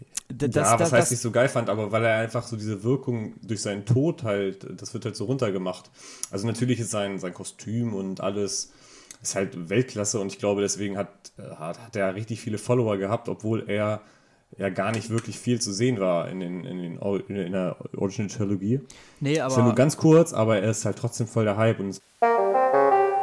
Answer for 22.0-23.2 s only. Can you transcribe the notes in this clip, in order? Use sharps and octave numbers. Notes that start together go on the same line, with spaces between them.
A#3
G3
C4
C#3
G4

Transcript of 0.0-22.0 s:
das, ja, was das, heißt, ich so geil fand, aber weil er einfach so diese Wirkung durch seinen Tod halt, das wird halt so runtergemacht. Also natürlich ist sein, sein Kostüm und alles ist halt Weltklasse und ich glaube, deswegen hat, hat, hat er richtig viele Follower gehabt, obwohl er ja gar nicht wirklich viel zu sehen war in, den, in, den, in der Original-Trilogie. Nee, aber. Ist ja nur ganz kurz, aber er ist halt trotzdem voll der Hype und es